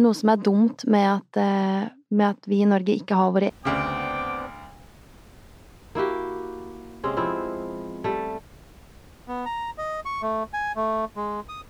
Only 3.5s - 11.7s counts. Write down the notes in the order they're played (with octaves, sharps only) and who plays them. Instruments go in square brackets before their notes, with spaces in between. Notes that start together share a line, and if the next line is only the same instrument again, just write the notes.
[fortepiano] D2 C#3 [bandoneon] B3 C4 D4 [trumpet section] G5 D6
[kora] A#3 E4 F#4 G4
C3 G#3 C4 C#4
F3 B3 C4 E4
G3 A3
[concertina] B3
A#5
D#5
C#6
A3
G#5
A3
G#3
D#6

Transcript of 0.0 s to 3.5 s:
det noe som er dumt med at, eh, med at, vi i Norge ikke har våre